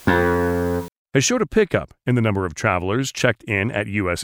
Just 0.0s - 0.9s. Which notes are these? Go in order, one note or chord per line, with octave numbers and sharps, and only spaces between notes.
F2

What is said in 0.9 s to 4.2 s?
has showed a pickup in the number of travelers checked in at U.S.